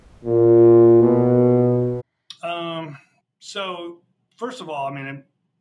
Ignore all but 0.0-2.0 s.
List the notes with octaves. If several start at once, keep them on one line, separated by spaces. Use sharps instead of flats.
A#2
B2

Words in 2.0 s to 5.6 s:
Um. So first of all, I mean,